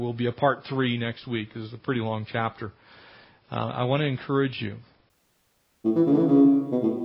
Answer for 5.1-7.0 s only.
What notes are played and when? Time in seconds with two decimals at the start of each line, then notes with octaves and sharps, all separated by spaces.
5.85 A2
5.96 E3
6.07 C#3
6.12 D3
6.17 E3
6.28 C#3
6.72 B2
6.82 A2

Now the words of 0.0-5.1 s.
will be a part 3 next week. This is a pretty long chapter. Uh, I want to encourage you.